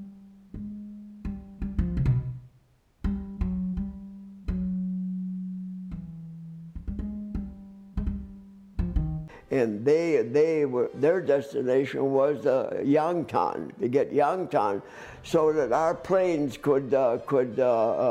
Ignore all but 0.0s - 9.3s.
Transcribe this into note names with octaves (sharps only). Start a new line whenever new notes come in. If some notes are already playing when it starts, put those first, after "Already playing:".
Already playing: G3
G#3
G3
G3
F3
C3
B2
G3
F#3
G3
F#3
E3
F3
G3
G#3
G3
G#3
G3
F3
D#3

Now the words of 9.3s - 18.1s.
and they they were their destination was uh, Yontan to get Yontan, so that our planes could uh, could.